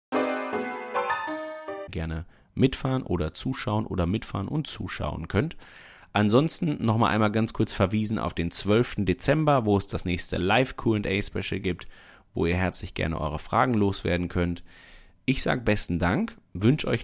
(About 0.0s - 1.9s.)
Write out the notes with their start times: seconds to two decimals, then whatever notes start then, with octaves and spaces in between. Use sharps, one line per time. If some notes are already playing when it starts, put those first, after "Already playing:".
0.12 C4 D#4 F#4 G#4 B4 D5
0.53 A3 B3 F#4 G#4
0.94 B4 C#5 G5 A5 C6 E6
1.09 A5 A#5 D#6 A6
1.27 D#4
1.68 G4 D5